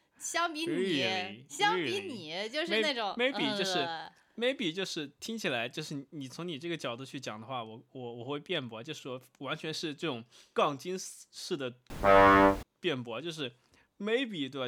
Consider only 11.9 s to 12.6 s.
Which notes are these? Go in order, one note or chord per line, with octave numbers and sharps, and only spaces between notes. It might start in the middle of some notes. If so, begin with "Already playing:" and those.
G2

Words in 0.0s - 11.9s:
相比你?相比? 你，就是那种 maybe 就是呃 maybe 就是听起来就是你从你这个角度去讲的话，我我我会辩驳，就是说完全是这种杠精式的